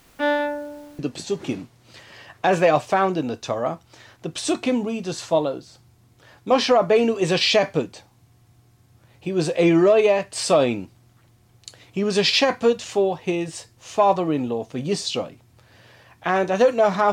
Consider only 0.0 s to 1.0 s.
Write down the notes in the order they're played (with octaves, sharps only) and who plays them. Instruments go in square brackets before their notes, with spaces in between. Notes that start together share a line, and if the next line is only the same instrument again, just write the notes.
[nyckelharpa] D4